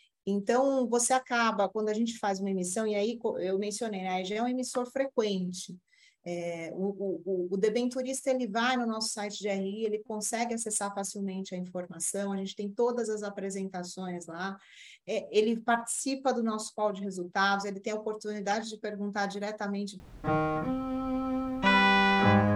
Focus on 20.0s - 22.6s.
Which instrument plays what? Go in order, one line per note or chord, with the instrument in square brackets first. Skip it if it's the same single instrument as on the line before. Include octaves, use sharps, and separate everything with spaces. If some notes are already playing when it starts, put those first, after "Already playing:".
[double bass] D#3
C4
[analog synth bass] G3 [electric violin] B4
[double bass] G#2 G#3